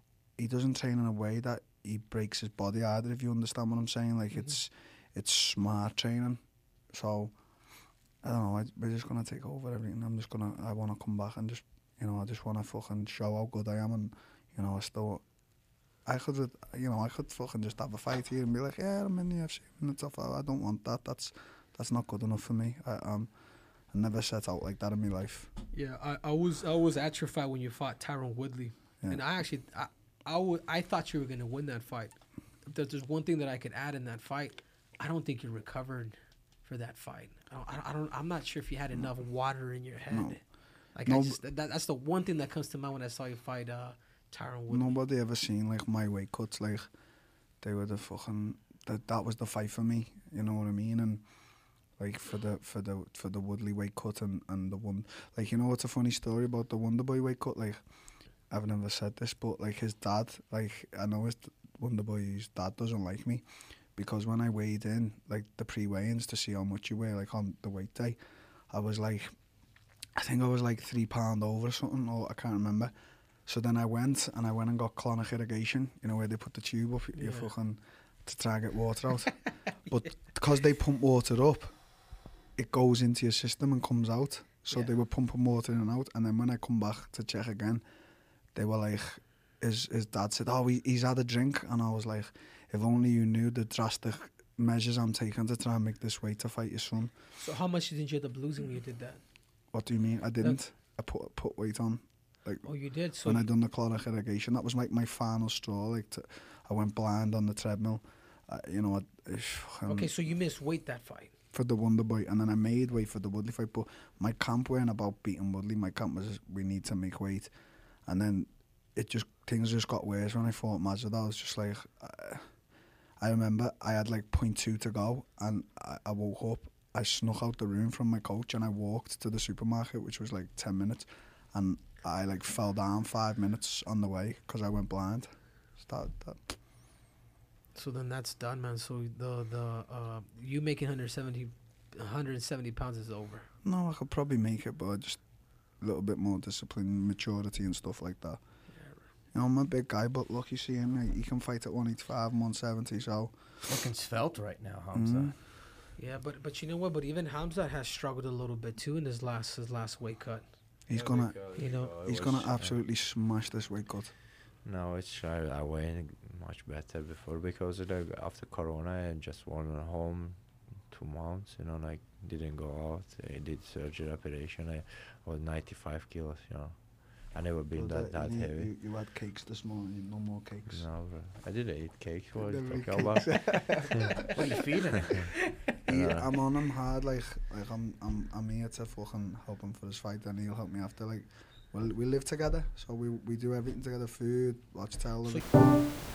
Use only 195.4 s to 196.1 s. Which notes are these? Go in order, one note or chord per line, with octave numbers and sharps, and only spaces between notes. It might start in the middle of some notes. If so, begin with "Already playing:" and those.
C3 D4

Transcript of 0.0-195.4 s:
he doesn't train in a way that he breaks his body either. If you understand what I'm saying, like Mhm. it's it's smart training. So I don't know. I, we're just gonna take over everything. I'm just gonna. I want to come back and just you know. I just want to fucking show how good I am, and you know, I still. I could, you know, I could fucking just have a fight here and be like, yeah, I'm in the UFC and stuff. I I don't want that. That's that's not good enough for me. I um, I never set out like that in my life. Yeah, I, I was I was at your fight when you fought Tyron Woodley, Yeah. and I actually I I, w- I thought you were gonna win that fight. If there's one thing that I could add in that fight, I don't think you recovered for that fight. I don't, I don't, I don't I'm not sure if you had enough water in your head. No. Like No, I just that, that's the one thing that comes to mind when I saw you fight uh, Tyron Woodley. Nobody ever seen like my weight cuts. Like they were the fucking that. That was the fight for me. You know what I mean? And like for the for the for the Woodley weight cut and and the one like you know what's a funny story about the Wonder Boy weight cut? Like I've never said this, but like his dad, like I know his Wonder Boy's dad doesn't like me because when I weighed in, like the pre-weigh-ins to see how much you weigh, like on the weight day, I was like, I think I was like three pound over or something, or I can't remember. So then I went and I went and got colonic irrigation, you know, where they put the tube up your Yeah. fucking to try and get water out. but because they pump water up, it goes into your system and comes out. So Yeah. they were pumping water in and out, and then when I come back to check again, they were like, his his dad said, "Oh, he, he's had a drink," and I was like, "If only you knew the drastic measures I'm taking to try and make this weight to fight your son." So how much did you end up losing when you did that? What do you mean? I didn't. I put put weight on. Like Oh, you did. So when I done the colonic irrigation, that was like my final straw. Like to, I went blind on the treadmill. Uh, you know, I, okay, so you missed weight that fight. for the Wonder Boy, and then I made weight for the Woodley fight. But my camp weren't about beating Woodley. My camp was we need to make weight, and then it just things just got worse when I fought Masvidal. I was just like, uh, I remember I had like point two to go, and I, I woke up. I snuck out the room from my coach, and I walked to the supermarket, which was like ten minutes, and I like fell down five minutes on the way because I went blind. Start that. So then that's done, man. So the the uh, you making 170, 170 pounds is over. No, I could probably make it, but just a little bit more discipline, maturity, and stuff like that. You know, I'm a big guy, but look, you see him, like, he can fight at 185 and 170, so. Looking svelte right now, Hamza. Mhm. Yeah, but but you know what? But even Hamza has struggled a little bit too in his last his last weight cut. He's gonna You know, he's gonna absolutely smash this weight cut. No, it's I, I weighed much better before because of the, after Corona I just went home two months. You know, like didn't go out. I did surgery operation. I was 95 kilos. You know, I never been Well, that that you, heavy. You, you had cakes this morning, no more cakes. No. I did eat cake. What are you eat talking about? What are you feeding him? He, Uh, I'm on him hard, like, like I'm, I'm, I'm here to fucking help him for his fight, and he'll help me after. Like, well, we live together, so we, we do everything together: food, watch television.